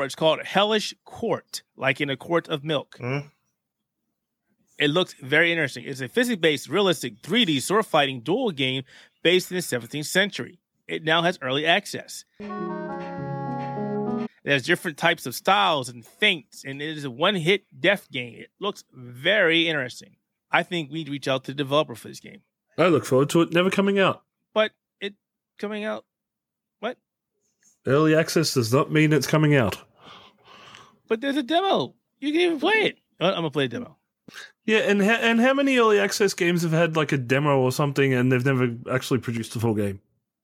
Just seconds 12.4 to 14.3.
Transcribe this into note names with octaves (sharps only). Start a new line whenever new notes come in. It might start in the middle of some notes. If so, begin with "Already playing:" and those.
Already playing: G#3
F#4
F3
D#4
F3 C#4
C#3
B3
G#3
A#3 B3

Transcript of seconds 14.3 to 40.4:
It has different types of styles and feints, and it is a one-hit death game. It looks very interesting. I think we need to reach out to the developer for this game. I look forward to it never coming out. But it coming out what? Early access does not mean it's coming out. But there's a demo. You can even play it. I'm gonna play a demo. Yeah, and ha- and how many early access games have had like a demo or something and they've never actually produced a full game?